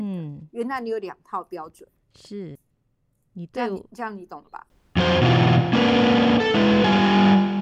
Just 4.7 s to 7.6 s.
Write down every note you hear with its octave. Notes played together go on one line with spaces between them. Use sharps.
F2 F#3 C5
B2 E3 F4
A#3 C#4 D4 A#4 B4
A4
G#3 E4 B4
G3 F4 G#5